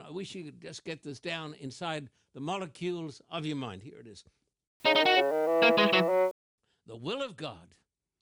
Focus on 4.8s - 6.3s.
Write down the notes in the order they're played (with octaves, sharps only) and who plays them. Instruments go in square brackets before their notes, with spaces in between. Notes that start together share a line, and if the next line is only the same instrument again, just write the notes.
[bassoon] C#3 [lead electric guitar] D#4
[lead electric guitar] D#4
[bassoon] D#3
[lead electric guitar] F#4
[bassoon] C#3
D#3
E3
[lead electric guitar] A#3
[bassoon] E3 [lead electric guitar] G#3
[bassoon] E3 [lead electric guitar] F#3
[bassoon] F#3